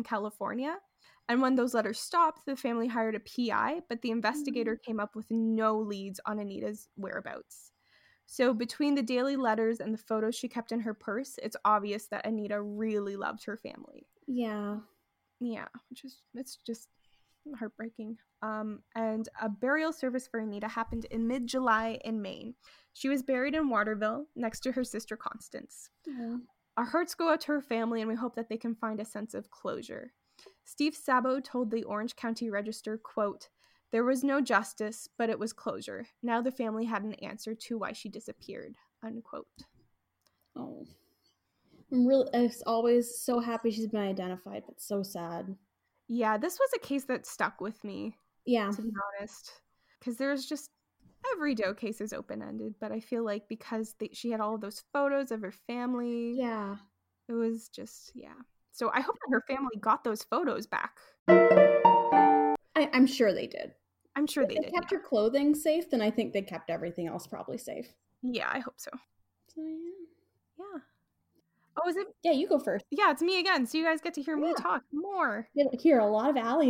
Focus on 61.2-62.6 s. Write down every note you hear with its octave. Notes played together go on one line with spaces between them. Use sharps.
F4 A#4 E5
E5
D5
A#5
D4 A4 G5